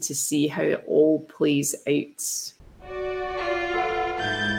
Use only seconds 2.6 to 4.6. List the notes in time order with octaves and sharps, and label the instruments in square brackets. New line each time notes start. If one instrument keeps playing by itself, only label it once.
[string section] F#4 D5
[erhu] F4
[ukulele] A4 B4 F#5
[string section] G#2 E4 A6 [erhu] G6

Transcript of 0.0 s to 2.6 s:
to see how it all plays out.